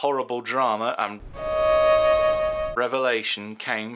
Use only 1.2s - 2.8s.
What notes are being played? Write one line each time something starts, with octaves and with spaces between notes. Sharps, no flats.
C#5 D#5